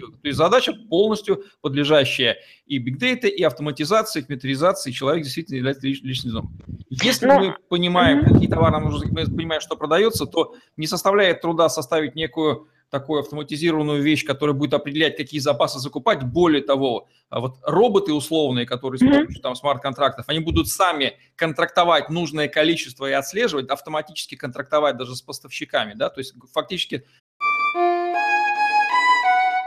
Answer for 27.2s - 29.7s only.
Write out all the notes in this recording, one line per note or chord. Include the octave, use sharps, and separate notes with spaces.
D6
F4
G#5
G#5
B5
F#5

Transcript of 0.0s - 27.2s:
выхода. То есть задача полностью подлежащая и бигдейта, и автоматизации, и метризации. Человек действительно является лишним звеном. Если но... мы понимаем, какие товары нам нужны, мы понимаем, что продается, то не составляет труда составить некую такую автоматизированную вещь, которая будет определять, какие запасы закупать. Более того, а вот роботы условные, которые с помощью там смарт-контрактов, они будут сами контрактовать нужное количество и отслеживать, автоматически контрактовать даже с поставщиками, да, то есть фактически